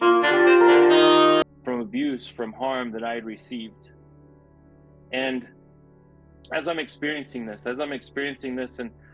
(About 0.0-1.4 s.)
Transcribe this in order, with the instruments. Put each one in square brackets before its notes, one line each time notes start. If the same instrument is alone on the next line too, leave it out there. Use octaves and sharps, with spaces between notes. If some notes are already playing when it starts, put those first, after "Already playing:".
[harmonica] A#3 [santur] F4
[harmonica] D3 D4
[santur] G4
[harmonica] C4
[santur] A#4
[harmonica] D3 D4
D#3 D#4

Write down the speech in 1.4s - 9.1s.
from abuse, from harm that I had received. And as I'm experiencing this, as I'm experiencing this and